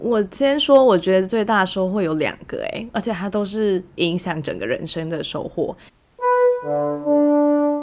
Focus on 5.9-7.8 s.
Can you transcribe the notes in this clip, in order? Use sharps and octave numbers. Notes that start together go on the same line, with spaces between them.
B4
D3
D4